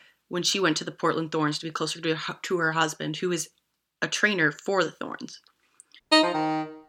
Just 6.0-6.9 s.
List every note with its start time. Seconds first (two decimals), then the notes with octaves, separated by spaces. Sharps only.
6.12 D#4
6.23 F3
6.34 D#3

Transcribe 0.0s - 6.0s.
when she went to the Portland Thorns to be closer to, to her husband, who is a trainer for the Thorns.